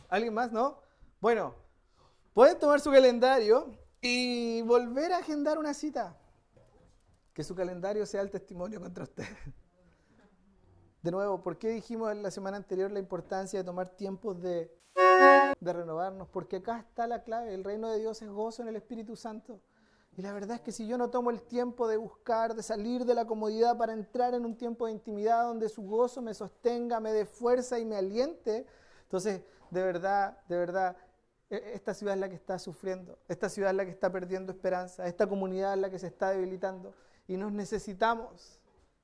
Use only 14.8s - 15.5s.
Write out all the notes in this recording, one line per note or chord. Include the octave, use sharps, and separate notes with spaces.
F#4 C#5
C#4 C#5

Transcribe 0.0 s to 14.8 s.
¿Alguien más? ¿No? Bueno, pueden tomar su calendario y volver a agendar una cita que su calendario sea el testimonio contra usted. De nuevo, ¿por qué dijimos en la semana anterior la importancia de tomar tiempos de,